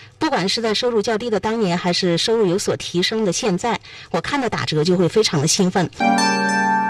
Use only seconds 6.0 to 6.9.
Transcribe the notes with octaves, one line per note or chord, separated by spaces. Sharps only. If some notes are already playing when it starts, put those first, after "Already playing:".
Already playing: C#3 G3 A#3 C#4 G5
A5
A5